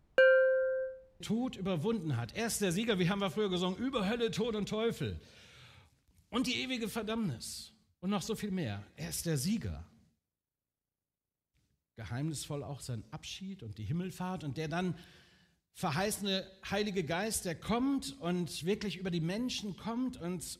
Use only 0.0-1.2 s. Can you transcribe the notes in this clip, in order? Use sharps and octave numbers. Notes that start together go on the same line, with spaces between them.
C5 G6